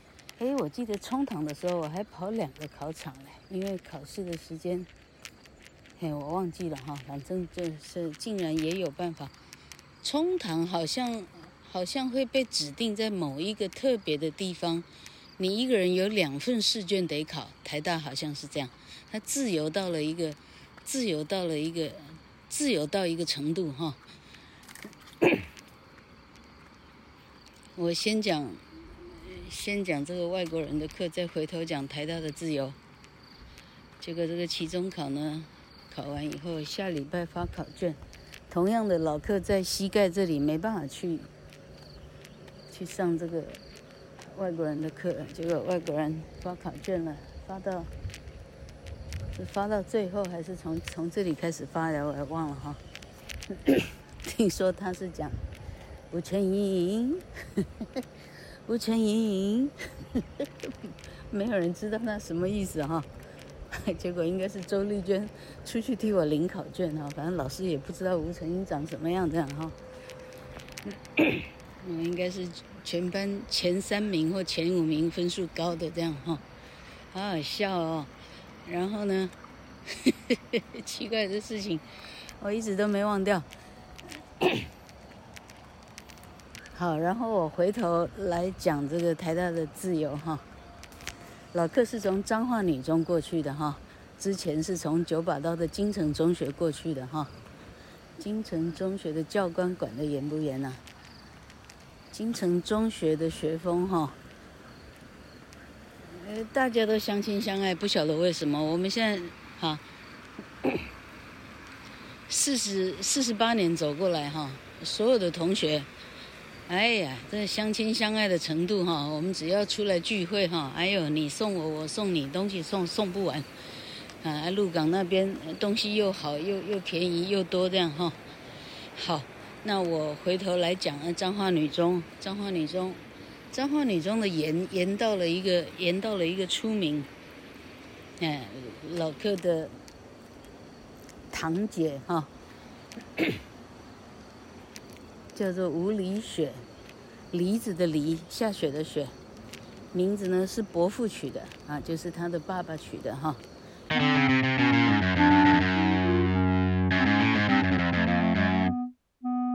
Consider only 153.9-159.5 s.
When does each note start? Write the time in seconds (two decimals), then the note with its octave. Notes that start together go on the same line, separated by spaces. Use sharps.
153.91 D#3
153.95 B3
154.00 D3 C4
154.15 C#3
154.29 C3
154.43 C3
154.58 B2 C#4
154.73 A#2
154.87 G#2
155.02 F#2
155.16 F2 D4
155.31 F#2
155.46 F#2
155.53 F2
155.61 F#2
155.75 D#4
156.04 F4
156.33 C#4
156.90 F#2 C#4
156.99 C4
157.06 G#2 C#4
157.20 A2
157.35 G#2
157.48 G2 C4
157.61 F#2 C#4
157.72 F#2
157.74 F2 C4
157.93 F2 A3
158.07 F2 A#3
158.21 A3
158.35 F#2 G#3
158.51 A3
158.65 B3
159.23 B3